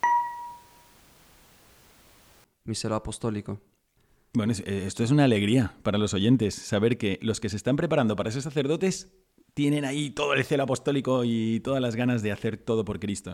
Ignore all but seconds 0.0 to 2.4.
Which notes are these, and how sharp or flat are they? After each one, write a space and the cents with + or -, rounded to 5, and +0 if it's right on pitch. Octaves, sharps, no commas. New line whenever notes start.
A#5 +45